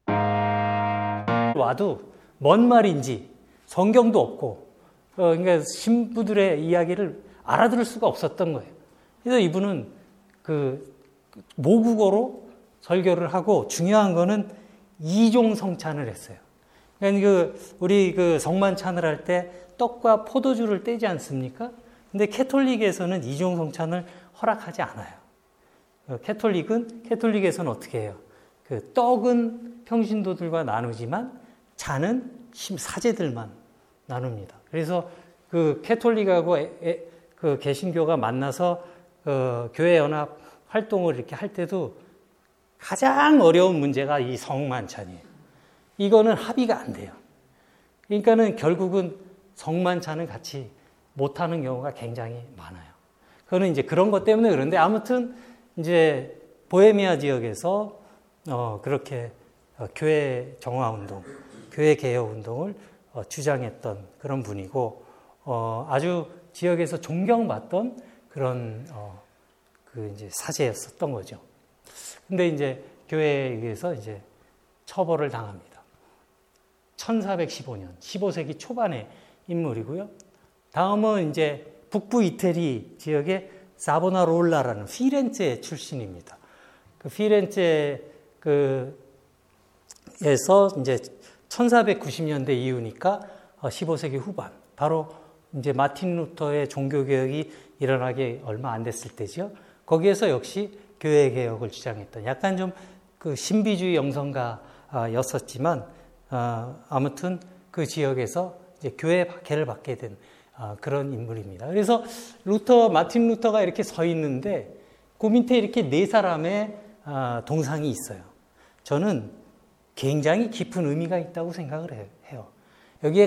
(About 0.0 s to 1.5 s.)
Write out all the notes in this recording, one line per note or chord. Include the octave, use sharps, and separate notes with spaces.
G#2 A#3
A#2 A#3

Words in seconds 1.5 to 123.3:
와도 뭔 말인지 성경도 없고, 어, 그러니까 신부들의 이야기를 알아들을 수가 없었던 거예요. 그래서 이분은 그 모국어로 설교를 하고 중요한 거는 이종 성찬을 했어요. 그러니까 그 우리 그 성만찬을 할때 떡과 포도주를 떼지 않습니까? 근데 캐톨릭에서는 이종 성찬을 허락하지 않아요. 어, 캐톨릭은 캐톨릭에서는 어떻게 해요? 그 떡은 평신도들과 나누지만 잔은 사제들만 나눕니다. 그래서 그 캐톨릭하고 그 개신교가 만나서 어, 교회 연합 활동을 이렇게 할 때도 가장 어려운 문제가 이 성만찬이에요. 이거는 합의가 안 돼요. 그러니까는 결국은 성만찬을 같이 못하는 경우가 굉장히 많아요. 그거는 이제 그런 것 때문에 그런데 아무튼 이제 보헤미아 지역에서 어, 그렇게 어, 교회 정화 운동, 교회 개혁 운동을 어, 주장했던 그런 분이고 어, 아주 지역에서 존경받던 그런 어, 그 이제 사제였었던 거죠. 근데 이제 교회에 의해서 이제 처벌을 당합니다. 1415년, 15세기 초반의 인물이고요. 다음은 이제 북부 이태리 지역의 사보나롤라라는 피렌체 출신입니다. 그 피렌체 그 에서 이제 1490년대 이후니까 15세기 어, 후반 바로 이제 마틴 루터의 종교 개혁이 일어나기 얼마 안 됐을 때죠. 거기에서 역시 교회 개혁을 주장했던 약간 좀그 신비주의 영성가였었지만 어, 아무튼 그 지역에서 이제 교회 박해를 받게 된 어, 그런 인물입니다. 그래서 루터 마틴 루터가 이렇게 서 있는데 그 밑에 이렇게 네 사람의 어, 동상이 있어요. 저는 굉장히 깊은 의미가 있다고 생각을 해요. 여기에